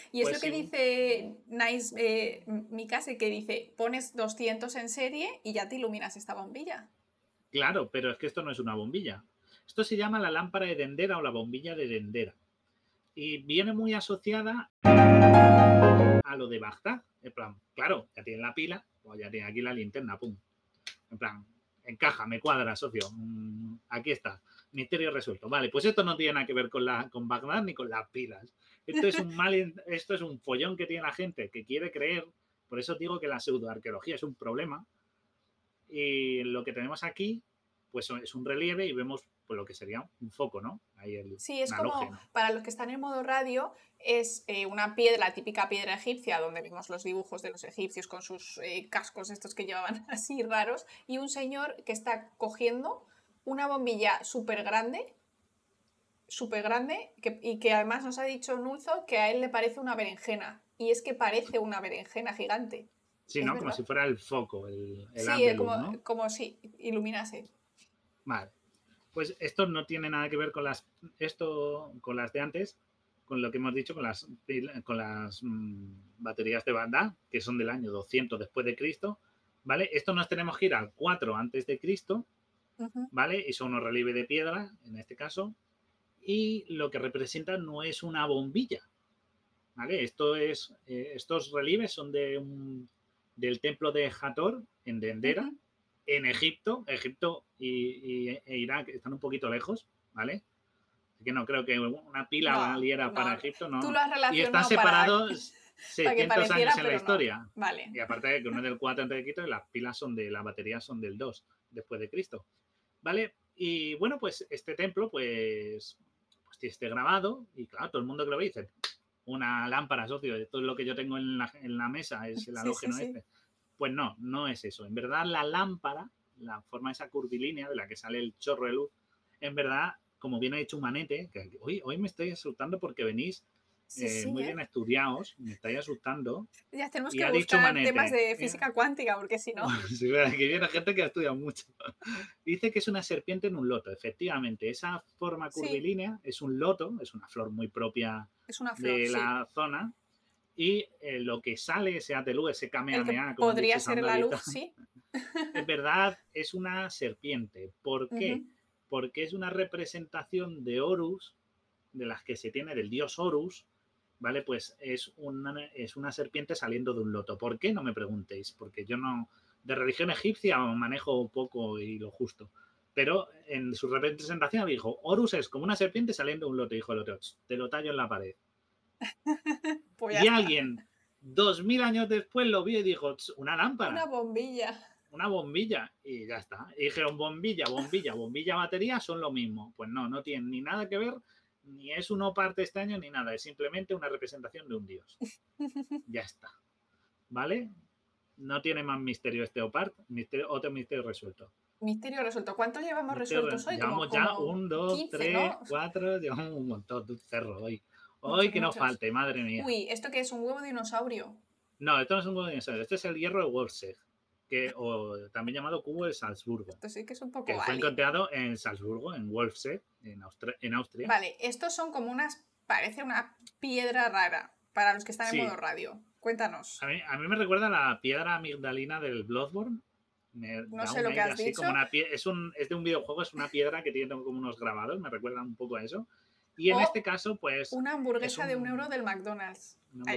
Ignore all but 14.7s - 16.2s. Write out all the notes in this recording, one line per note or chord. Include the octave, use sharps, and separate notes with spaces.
G#2 G3 A#3 C#4 F4 D#5 G5
D#5 G5
D#5 G5
F5 G#5
D#5 G5
G#4 C5
A#4 C#5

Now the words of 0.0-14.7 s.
Y es pues lo que dice Nice eh, Mikase, que dice, pones 200 en serie y ya te iluminas esta bombilla. Claro, pero es que esto no es una bombilla. Esto se llama la lámpara de Dendera o la bombilla de Dendera. Y viene muy asociada